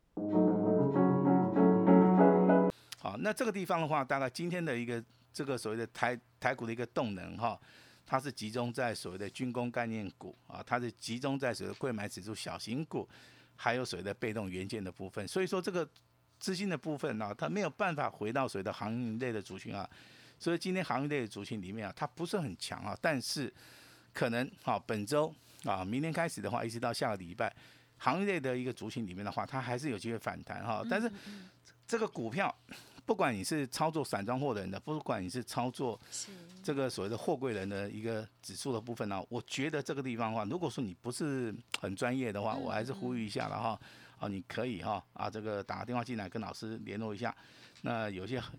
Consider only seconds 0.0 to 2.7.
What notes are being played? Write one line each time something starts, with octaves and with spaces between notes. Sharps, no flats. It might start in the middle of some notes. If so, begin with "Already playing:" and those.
G#2
F#3 A3 D#4
G#2
F#3 A3 D#4
C#3
F#3 C#4 F#4
C#3
F#3 C#4 F#4
A2
F#3 A3 C#4
A2
F#3 A3 C#4
F#3
C#4 G#4 B4 E5
F#3
C#4 G#4 B4 E5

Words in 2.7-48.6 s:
好，那这个地方的话，大概今天的一个这个所谓的台台股的一个动能哈，它是集中在所谓的军工概念股啊，它是集中在所谓的贵买指数小型股，还有所谓的被动元件的部分。所以说这个资金的部分呢，它没有办法回到所谓的行业类的族群啊。所以今天行业类的族群里面啊，它不是很强啊，但是可能啊本周。啊，明天开始的话，一直到下个礼拜，行业类的一个族群里面的话，它还是有机会反弹哈。但是这个股票，不管你是操作散装货人的，不管你是操作这个所谓的货柜人的一个指数的部分呢，我觉得这个地方的话，如果说你不是很专业的话，我还是呼吁一下了哈。啊，你可以哈啊，这个打个电话进来跟老师联络一下。那有些